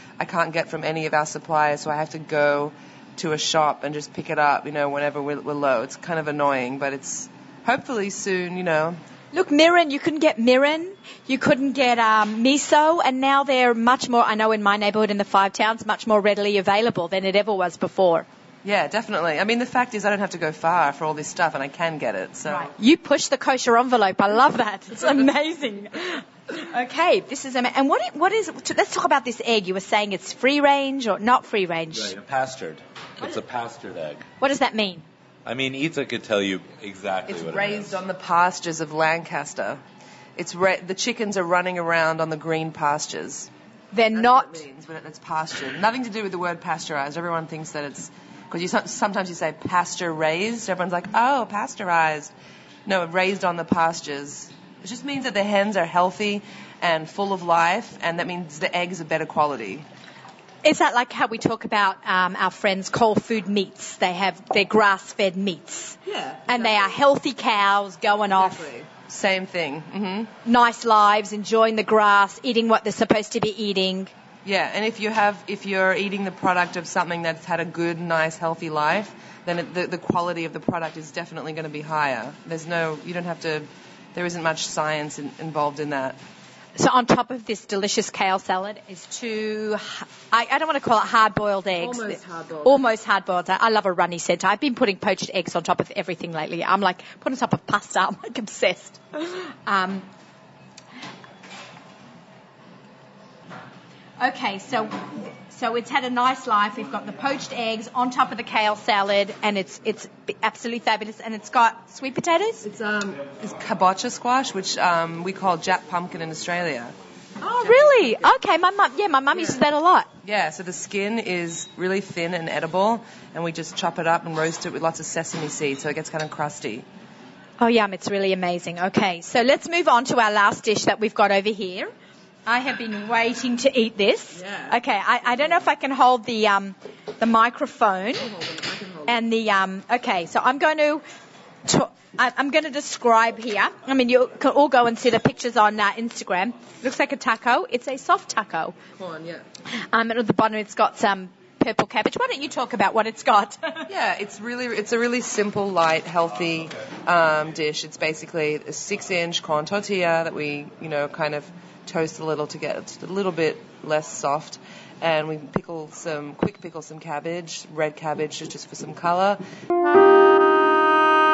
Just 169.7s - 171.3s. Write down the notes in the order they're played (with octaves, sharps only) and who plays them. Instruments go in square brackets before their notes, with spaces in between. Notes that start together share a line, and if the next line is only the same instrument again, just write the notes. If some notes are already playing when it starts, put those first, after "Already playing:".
Already playing: [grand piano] F4
[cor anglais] D4
[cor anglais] D#4 [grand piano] G4
[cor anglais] D#4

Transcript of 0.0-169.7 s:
I can't get from any of our suppliers, so I have to go to a shop and just pick it up. You know, whenever we're, we're low. It's kind of annoying, but it's hopefully soon. You know, Look, mirin, you couldn't get mirin, you couldn't get um, miso, and now they're much more, I know in my neighbourhood in the five towns, much more readily available than it ever was before. yeah, definitely. I mean, the fact is I don't have to go far for all this stuff, and I can get it. So You push the kosher envelope. I love that. It's amazing. Okay, this is ama- and what i- what is? Let's talk about this egg. You were saying it's free range or not free range. Right, a pastured. It's a pastured egg. What does that mean? I mean, Ita could tell you exactly it's what it raised is. on the pastures of Lancaster. It's ra- the chickens are running around on the green pastures. They're That's not. what it means when it's pastured. Nothing to do with the word pasteurized. Everyone thinks that it's because you some- sometimes you say pasture raised. Everyone's like, oh, pasteurized. No, raised on the pastures. It just means that the hens are healthy and full of life, and that means the eggs are better quality. Is that like how we talk about um, our friends KOL Food Meats? They have their grass-fed meats, Yeah. and they are healthy cows going off, Same thing. hmm nice lives, enjoying the grass, eating what they're supposed to be eating. Yeah, and if you have, if you're eating the product of something that's had a good, nice, healthy life, then it, the, the quality of the product is definitely going to be higher. There's no, you don't have to, there isn't much science in, involved in that. So on top of this delicious kale salad is two, I, I don't want to call it hard-boiled eggs. Almost hard-boiled. Almost hard-boiled. I love a runny centre. I've been putting poached eggs on top of everything lately. I'm like, put on top of pasta. I'm like obsessed. Um, okay, so so it's had a nice life. We've got the poached eggs on top of the kale salad, and it's it's absolutely fabulous. And it's got sweet potatoes. It's um, it's kabocha squash, which um, we call jack pumpkin in Australia. Oh, really? Okay, my mum. Yeah, my mum uses that a lot. Yeah, so the skin is really thin and edible, and we just chop it up and roast it with lots of sesame seeds, so it gets kind of crusty. Oh, yum, it's really amazing. Okay, so let's move on to our last dish that we've got over here. I have been waiting to eat this. Yeah. Okay, I, I don't know if I can hold the um, the microphone and the um. Okay, so I'm going to. to I- I'm going to describe here. I mean, you can all go and see the pictures on uh, Instagram. It looks like a taco. It's a soft taco. Corn, yeah. Um, and at the bottom, it's got some purple cabbage. Why don't you talk about what it's got? Yeah, it's really it's a really simple, light, healthy um, dish. It's basically a six-inch corn tortilla that we you know kind of toast a little to get it a little bit less soft, and we pickle some quick pickle some cabbage, red cabbage just for some color.